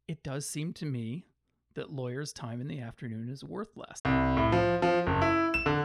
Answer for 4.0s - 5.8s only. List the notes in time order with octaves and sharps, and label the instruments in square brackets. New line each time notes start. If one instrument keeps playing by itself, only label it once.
[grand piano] C2
A2
F3
F3
F#1
E4
E7
D3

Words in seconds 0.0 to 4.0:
It does seem to me that lawyers' time in the afternoon is worth less.